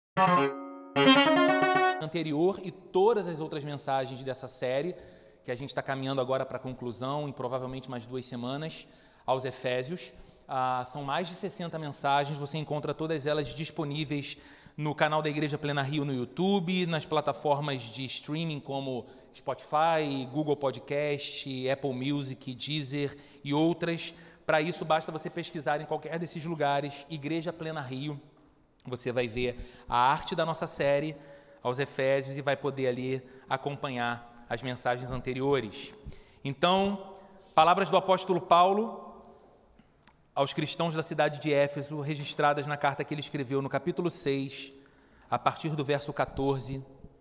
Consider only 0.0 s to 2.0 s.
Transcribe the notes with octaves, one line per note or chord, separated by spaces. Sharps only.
F#3
F3
C#3
C#3
C4
C#4
D#4
F4
F#4
F#4
F#4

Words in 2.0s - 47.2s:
anterior e todas as outras mensagens dessa série, que a gente está caminhando agora para a conclusão, em provavelmente mais duas semanas, aos Efésios. Ah, são mais de 60 mensagens, você encontra todas elas disponíveis no canal da Igreja Plena Rio no YouTube, nas plataformas de streaming como Spotify, Google Podcast, Apple Music, Deezer e outras. Para isso, basta você pesquisar em qualquer desses lugares, Igreja Plena Rio. Você vai ver a arte da nossa série aos Efésios e vai poder ali acompanhar as mensagens anteriores. Então, palavras do apóstolo Paulo aos cristãos da cidade de Éfeso, registradas na carta que ele escreveu no capítulo 6, a partir do verso 14,